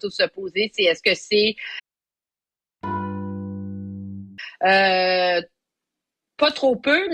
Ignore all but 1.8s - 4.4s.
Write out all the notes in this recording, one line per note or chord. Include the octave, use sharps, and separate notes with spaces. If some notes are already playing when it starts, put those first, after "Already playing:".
G2 F4 B4 B5